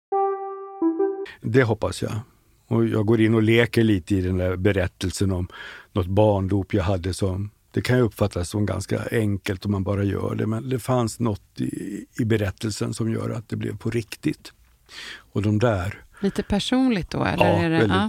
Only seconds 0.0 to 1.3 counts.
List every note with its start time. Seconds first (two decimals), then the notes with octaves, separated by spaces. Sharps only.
0.12 G4
0.82 E4
0.99 G4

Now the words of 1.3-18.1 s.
Det hoppas jag. Och jag går in och leker lite i den där berättelsen om något barndop jag hade som det kan ju uppfattas som ganska enkelt om man bara gör det, men det fanns något i, i berättelsen som gör att det blev på riktigt. Och de där, Lite personligt då? Eller ja, är det, väldigt ja.